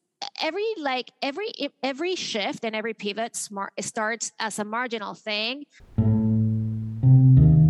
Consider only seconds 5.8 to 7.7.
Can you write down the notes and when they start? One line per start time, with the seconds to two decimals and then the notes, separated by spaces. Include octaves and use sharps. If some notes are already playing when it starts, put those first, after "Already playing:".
5.98 A2
7.03 C3
7.37 D#2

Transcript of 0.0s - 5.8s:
every like every every shift and every pivot smart starts as a marginal thing